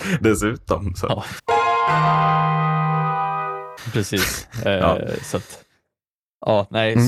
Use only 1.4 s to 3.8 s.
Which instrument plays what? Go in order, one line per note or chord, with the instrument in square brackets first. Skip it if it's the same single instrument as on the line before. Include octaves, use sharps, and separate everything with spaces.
[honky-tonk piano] A#4 F5 G#5 [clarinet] C6
[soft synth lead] D#3 [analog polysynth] G4 B4 D#5 [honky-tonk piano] F5 A5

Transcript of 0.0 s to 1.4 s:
Dessutom. Så. Ja,